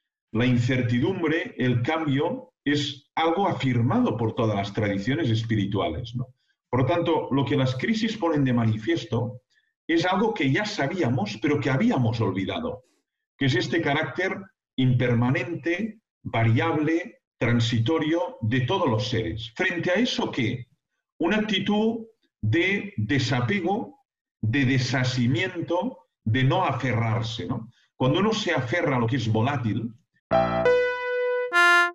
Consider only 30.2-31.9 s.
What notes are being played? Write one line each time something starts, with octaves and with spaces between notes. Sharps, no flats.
A#1 E5 G5
B4
F4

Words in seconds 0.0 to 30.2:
La incertidumbre, el cambio, es algo afirmado por todas las tradiciones espirituales, ¿no? Por lo tanto, lo que las crisis ponen de manifiesto es algo que ya sabíamos, pero que habíamos olvidado que es este carácter impermanente, variable, transitorio de todos los seres. Frente a eso, ¿qué? Una actitud de desapego, de desasimiento, de no aferrarse. ¿no? Cuando uno se aferra a lo que es volátil